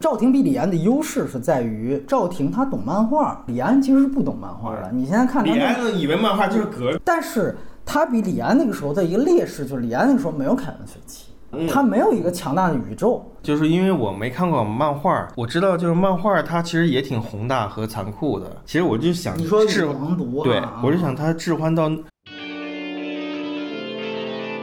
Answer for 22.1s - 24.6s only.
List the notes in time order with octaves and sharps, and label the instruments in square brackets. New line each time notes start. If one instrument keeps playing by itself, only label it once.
[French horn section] F#2 D3 F#3 A#3 D4 [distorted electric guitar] F#4
[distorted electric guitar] G4
F#4
F4
E4
D#4
E4
E4
F4
[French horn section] C3 E3 A3
[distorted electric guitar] D#4
E4
D#4
D#4
D4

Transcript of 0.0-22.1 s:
赵婷比李安的优势是在于赵婷她懂漫画，李安其实是不懂漫画的。你现在看他李安呢以为漫画就是格，但是他比李安那个时候的一个劣势就是李安那个时候没有凯文·费奇，嗯他没有一个强大的宇宙。就是因为我没看过漫画，我知道就是漫画它其实也挺宏大和残酷的。其实我就想你说置王毒啊对我就想它置换到